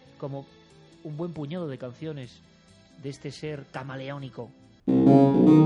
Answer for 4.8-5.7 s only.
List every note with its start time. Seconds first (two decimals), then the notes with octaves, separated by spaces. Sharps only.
4.87 C2
5.06 C#3
5.33 B1
5.46 D#3